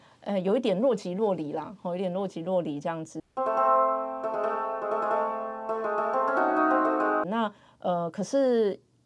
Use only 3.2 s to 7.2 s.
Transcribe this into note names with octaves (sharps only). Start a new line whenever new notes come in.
C4
A3
C4
A3
G#3
A3
G#3
A3
G#3
A3
A3
G#3
A3
C4
C#4
D#4 F#4
D#4
C4
A3
G#3